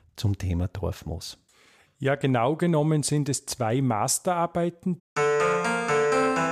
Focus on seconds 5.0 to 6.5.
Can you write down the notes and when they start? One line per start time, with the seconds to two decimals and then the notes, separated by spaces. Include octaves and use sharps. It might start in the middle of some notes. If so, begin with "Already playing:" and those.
5.17 D3
5.40 F3
5.65 A#3
5.89 D3
6.12 C4
6.36 E3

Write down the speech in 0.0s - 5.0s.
zum Thema Dorfmoos? Ja, genau genommen sind es zwei Masterarbeiten,